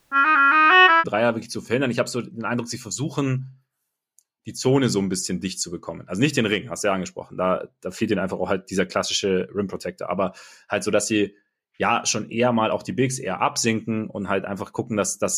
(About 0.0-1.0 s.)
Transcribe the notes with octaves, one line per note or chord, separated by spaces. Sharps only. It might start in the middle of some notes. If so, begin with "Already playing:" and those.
C#4
D#4
C#4
D#4
F#4
E4